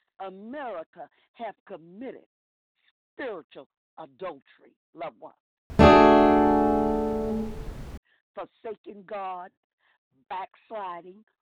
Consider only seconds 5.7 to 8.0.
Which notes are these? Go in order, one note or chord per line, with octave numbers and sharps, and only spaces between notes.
A3 D4 F#4 G#4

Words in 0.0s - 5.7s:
America have committed spiritual adultery, loved ones,